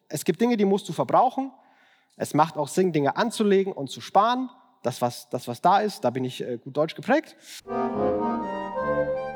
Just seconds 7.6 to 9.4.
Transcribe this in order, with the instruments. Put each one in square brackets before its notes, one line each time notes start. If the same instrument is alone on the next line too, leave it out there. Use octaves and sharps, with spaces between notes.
[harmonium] C3 A#3 B3 G4
F2 G#2 C#3 G#3
A#3 D#4
G3 A#5
D2 C5
G5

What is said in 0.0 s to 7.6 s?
Es gibt Dinge, die musst du verbrauchen. Es macht auch Sinn, Dinge anzulegen und zu sparen. Das, was, das, was da ist, da bin ich äh, gut deutsch geprägt.